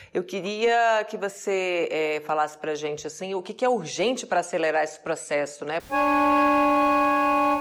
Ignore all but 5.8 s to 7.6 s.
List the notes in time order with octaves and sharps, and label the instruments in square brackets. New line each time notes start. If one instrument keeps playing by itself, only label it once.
[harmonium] D4 C#5 G#5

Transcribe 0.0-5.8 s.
Eu queria que você é, falasse para gente assim, o que, que é urgente para acelerar esse processo, né?